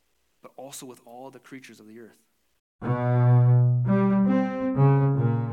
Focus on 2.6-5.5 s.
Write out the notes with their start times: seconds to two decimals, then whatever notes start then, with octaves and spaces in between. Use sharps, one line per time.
2.84 B2
3.86 G3
4.25 C4
4.77 C#3
5.16 A#2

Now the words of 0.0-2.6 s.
but also with all the creatures of the earth.